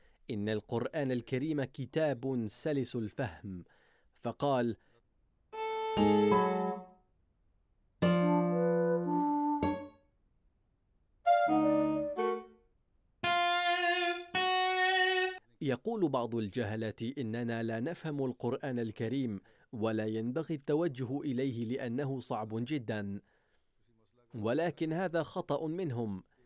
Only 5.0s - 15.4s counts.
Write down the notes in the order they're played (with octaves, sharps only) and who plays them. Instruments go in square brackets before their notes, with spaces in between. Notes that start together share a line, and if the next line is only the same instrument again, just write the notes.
[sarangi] A4
[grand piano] G#2 G#4 F7 [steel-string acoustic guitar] G#3
[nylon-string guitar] F#3 [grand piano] B5
[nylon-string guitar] F3 D5
[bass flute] D4
B4
D4
[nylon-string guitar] C#5
[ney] D5 [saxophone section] F5
[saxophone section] D2 D#4 [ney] F#5
[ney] D5
D5
[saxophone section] A3 F#4 [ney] A#4
[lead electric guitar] F4
F#4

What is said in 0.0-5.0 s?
إن القرآن الكريم كتاب سلس الفهم. فقال